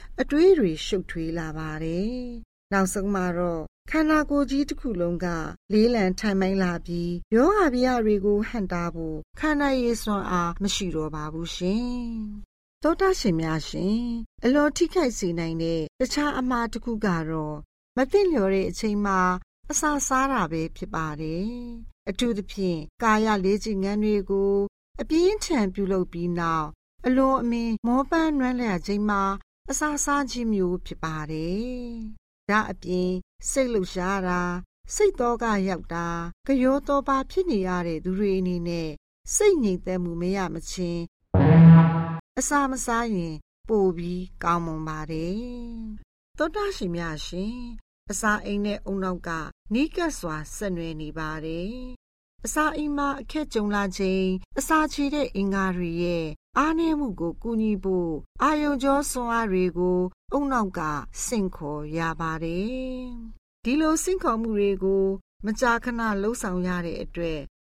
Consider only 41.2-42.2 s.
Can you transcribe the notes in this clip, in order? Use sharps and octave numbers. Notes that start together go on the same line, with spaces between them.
F#2
C#3
D#3
E3